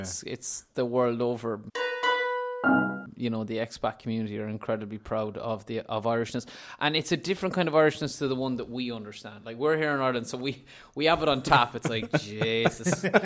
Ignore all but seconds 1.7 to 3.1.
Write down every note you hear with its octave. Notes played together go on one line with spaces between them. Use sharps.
B4 A#5
B4 B5
F6